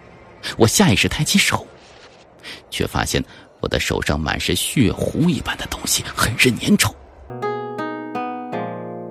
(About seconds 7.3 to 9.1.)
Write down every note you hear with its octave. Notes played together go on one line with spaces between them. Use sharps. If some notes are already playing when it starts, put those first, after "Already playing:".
Already playing: B2 A#3
G#4
D#4
B3
A#2 F3 G#3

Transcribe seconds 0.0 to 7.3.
我下意识抬起手，却发现我的手上满是血糊一般的东西，很是粘稠。